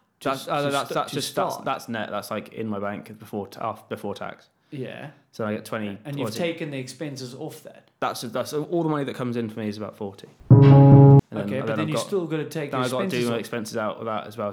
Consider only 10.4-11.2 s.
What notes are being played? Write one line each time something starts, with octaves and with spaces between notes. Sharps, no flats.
C#3
C#4
C#3